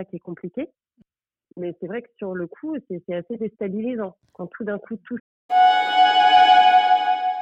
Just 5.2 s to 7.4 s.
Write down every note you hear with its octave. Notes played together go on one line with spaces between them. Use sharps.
F#5 G#5